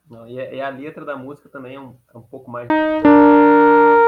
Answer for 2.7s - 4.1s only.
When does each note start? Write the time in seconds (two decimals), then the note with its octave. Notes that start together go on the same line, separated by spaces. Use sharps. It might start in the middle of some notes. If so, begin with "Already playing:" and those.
Already playing: D#4
3.05 D4 A#4